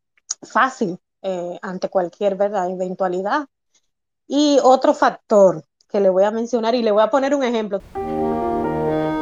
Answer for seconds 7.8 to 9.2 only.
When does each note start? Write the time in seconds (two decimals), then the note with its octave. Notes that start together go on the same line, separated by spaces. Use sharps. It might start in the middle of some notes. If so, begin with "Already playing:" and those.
7.95 D#2 G4
8.18 A#3 G4
8.32 G4
8.42 D#2 F4
8.64 D#3 A#4
8.88 D#4 A#4
9.04 A#4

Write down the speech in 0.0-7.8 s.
fácil ante cualquier ¿verdad? eventualidad. Y otro factor que le voy a mencionar y le voy a poner un ejemplo